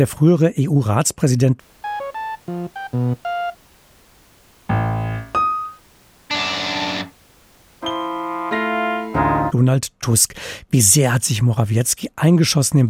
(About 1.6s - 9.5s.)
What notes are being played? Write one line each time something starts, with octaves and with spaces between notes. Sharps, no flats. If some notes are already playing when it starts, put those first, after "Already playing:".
G#5
C#5
A5
F3
G5
B2
F5
A1
D#6
F#2 D4
F3 E4 C5 G7
A3 F4 F5 A#6
A1 D2 G#3 D#4 F4